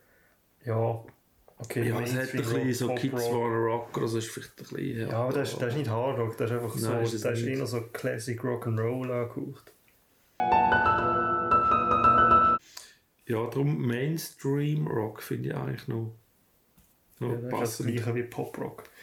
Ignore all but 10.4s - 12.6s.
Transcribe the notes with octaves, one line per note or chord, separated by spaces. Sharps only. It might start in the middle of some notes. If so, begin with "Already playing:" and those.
Already playing: F#5 G#5
A5
F#6
E6
E6
E6
D#6
D#6
E6
F#6
E6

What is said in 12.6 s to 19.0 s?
Ja, darum Mainstream Rock finde ich eigentlich noch, noch Ja, das ist das passend. gleiche wie Pop-Rock.